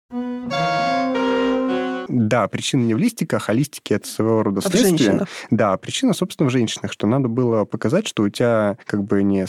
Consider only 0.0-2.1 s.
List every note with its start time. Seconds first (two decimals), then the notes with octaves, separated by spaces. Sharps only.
0.12 B3
0.50 D#3 E3 C#5 F5
0.82 C4
1.13 G3 A#4
1.67 F#3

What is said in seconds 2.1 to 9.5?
Да, причина не в листиках, а листики это своего рода а следствие. Да, причина, собственно, в женщинах, что надо было показать, что у тебя как бы не